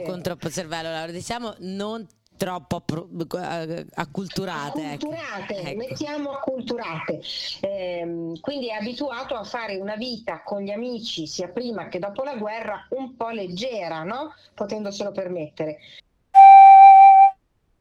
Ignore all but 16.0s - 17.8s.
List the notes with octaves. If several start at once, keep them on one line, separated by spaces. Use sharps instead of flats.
G5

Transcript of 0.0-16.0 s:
con troppo cervello, Laura, diciamo non troppo eh, acculturate. ecco. acculturate, Ecco. mettiamo acculturate. Ehm, quindi è abituato a fare una vita con gli amici, sia prima che dopo la guerra, un po' leggera, no? potendoselo permettere.